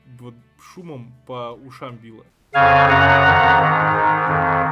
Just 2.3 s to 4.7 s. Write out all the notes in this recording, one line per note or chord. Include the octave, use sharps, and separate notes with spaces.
F2 C#3 F5 G#5
F#2 C#3 F#5 A#5
F2 D#3
G#2 D#3
G#2 D#3
F2 D#3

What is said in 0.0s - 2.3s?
вот шумом по ушам била.